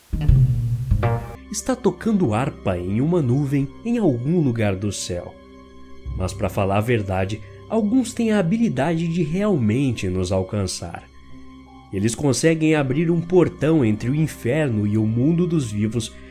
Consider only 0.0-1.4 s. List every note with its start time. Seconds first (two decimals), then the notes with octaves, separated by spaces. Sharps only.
0.13 D#3
0.21 D3
0.28 C3
0.36 A#2
0.91 G#2
1.03 A#2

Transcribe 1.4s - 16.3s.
está tocando harpa em uma nuvem em algum lugar do céu. Mas, para falar a verdade, alguns têm a habilidade de realmente nos alcançar. Eles conseguem abrir um portão entre o inferno e o mundo dos vivos